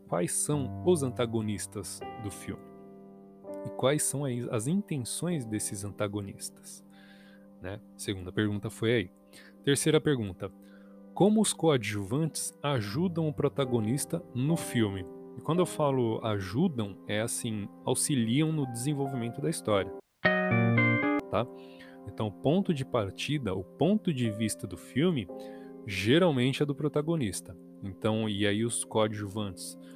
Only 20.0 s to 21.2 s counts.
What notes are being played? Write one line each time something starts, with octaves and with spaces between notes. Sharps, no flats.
F#3 D#5
A#2 D5
D4 C5
D4 G#4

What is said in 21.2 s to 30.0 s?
tá? Então, o ponto de partida, o ponto de vista do filme, geralmente é do protagonista. Então, e aí os coadjuvantes